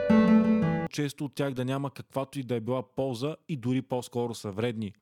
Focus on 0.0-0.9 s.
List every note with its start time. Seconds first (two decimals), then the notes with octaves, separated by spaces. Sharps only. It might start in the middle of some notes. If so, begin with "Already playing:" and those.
Already playing: B4 D5
0.10 A3
0.28 A3
0.44 A3
0.62 E3